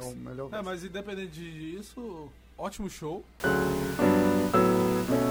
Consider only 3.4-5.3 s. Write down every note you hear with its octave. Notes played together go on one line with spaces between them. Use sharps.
D2 C#3 F#3 F#6
G2 F#3 B3 D4
A2 F#3 B3 E6
B2 A3 C#4